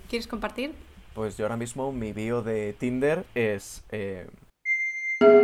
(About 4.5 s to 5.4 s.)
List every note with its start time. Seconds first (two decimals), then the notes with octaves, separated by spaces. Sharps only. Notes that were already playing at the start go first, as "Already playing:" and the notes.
4.65 C7
5.21 B3 G#4 E5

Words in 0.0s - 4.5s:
¿Quieres compartir? Pues yo ahora mismo mi bio de Tinder es eh,